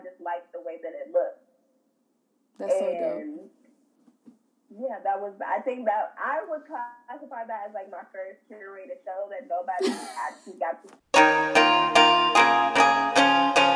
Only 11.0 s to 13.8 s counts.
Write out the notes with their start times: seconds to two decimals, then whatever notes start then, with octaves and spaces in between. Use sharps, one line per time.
11.14 D#3 G#3 D#4 C#5
11.55 D#3 A#3 F4
11.95 D#3 A#3 F4
12.35 C#3 A#3 F4 G#4
12.75 C#3 A#3 F4 G#4
13.16 C#3 F3 C#4 F4
13.56 C#3 F3 C#4 F4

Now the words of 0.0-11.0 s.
just liked the way that it looked. That's and, so dope. Yeah, that was. I think that I would classify that as like my first curated show that nobody actually got to